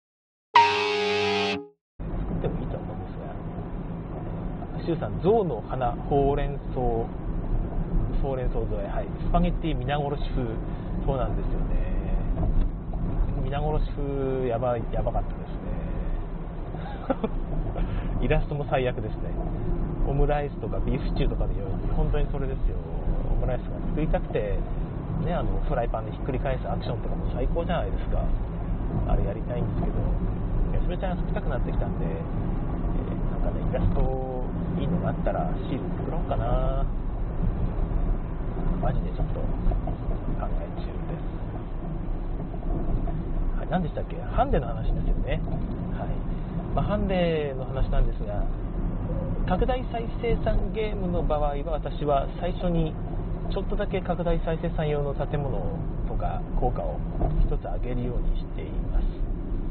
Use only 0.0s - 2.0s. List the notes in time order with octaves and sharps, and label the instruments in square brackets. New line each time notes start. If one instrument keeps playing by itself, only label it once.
[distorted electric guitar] G2 [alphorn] G#4 [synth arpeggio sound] A#5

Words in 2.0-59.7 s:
作ってもいいと思うんですが、シュウさん、象の花、ほうれん草、ほうれん草添え、はい、スパゲッティ皆殺し風、そうなんですよね。皆殺し風、やばやばかったですね。イラストも最悪ですね。オムライスとかビーフシチューとかで言う本当にそれですよ。オムライスが作りたくて、ね、あのフライパンでひっくり返すアクションとかも最高じゃないですか。あれやりたいんですけど、それちゃんが作りたくなってきたんで、えー、なんかね、イラストいいのがあったらシール作ろうかな。マジでちょっと考え中です。はい、何でしたっけ？ハンデの話ですよね。はい。まあ、ハンデの話なんですが、拡大再生産ゲームの場合は私は最初にちょっとだけ拡大再生産用の建物とか効果を 1つ上げるようにしています